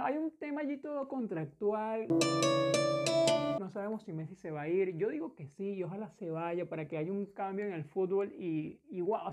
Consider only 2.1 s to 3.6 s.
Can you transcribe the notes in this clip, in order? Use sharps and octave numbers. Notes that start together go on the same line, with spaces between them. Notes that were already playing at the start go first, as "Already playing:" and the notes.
Already playing: D2 C#3 E3
D5
C#5
D5
E4
D4